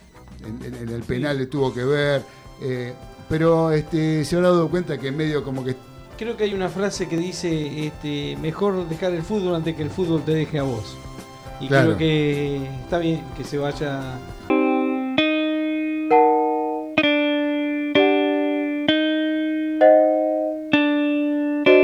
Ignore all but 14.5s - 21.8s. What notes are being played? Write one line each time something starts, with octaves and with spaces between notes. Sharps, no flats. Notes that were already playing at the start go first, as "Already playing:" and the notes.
Already playing: C4 D#4 G4 D5 G5 C6
D#4
A#4 F#5 A5
D#4
D4
D4 G4 D5 F#5
D#4
C5 D#5 F#5
D4
D4 F#4 C5 D#5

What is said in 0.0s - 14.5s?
en, el penal le tuvo que ver. Eh, pero este, se habrá dado cuenta que en medio como que... Creo que hay una frase que dice, este, mejor dejar el fútbol antes que el fútbol te deje a vos. Y creo que está bien que se vaya